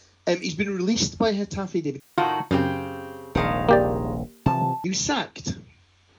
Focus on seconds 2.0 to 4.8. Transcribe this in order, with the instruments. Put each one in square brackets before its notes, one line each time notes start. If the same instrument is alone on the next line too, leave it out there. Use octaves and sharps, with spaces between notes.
[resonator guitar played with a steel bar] A2 D#3 F#4 [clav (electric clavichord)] F4
[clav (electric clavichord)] F#2 [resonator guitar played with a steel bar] C#3 C4 G4
[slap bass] D#1 A#1 C3 [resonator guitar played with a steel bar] D#3 G#3 F5
[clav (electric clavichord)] A#3 G4 D5
[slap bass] C3 E3 F3 [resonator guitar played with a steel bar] A5